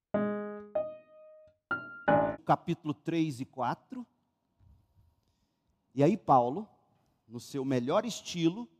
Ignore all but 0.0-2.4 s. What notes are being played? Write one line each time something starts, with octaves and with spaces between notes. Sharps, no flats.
G#3
D#5
F6
A1 D4 D5 G#5 F#6